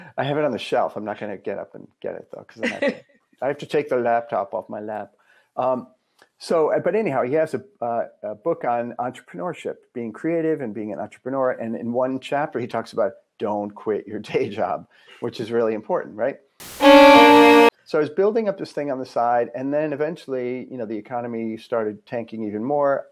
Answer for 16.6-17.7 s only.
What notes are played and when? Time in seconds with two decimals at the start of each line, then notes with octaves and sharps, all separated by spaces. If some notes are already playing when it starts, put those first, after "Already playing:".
16.82 C#4 D4
17.14 A#3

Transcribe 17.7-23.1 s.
So I was building up this thing on the side, and then eventually, you know, the economy started tanking even more.